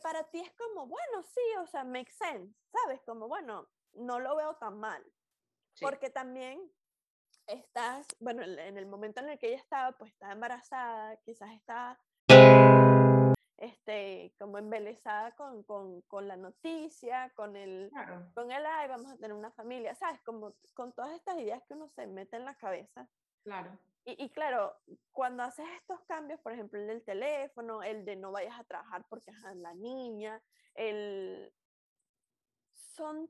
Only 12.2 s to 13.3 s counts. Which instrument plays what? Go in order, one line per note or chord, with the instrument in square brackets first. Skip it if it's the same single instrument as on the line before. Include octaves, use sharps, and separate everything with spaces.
[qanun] C3 G#3 B4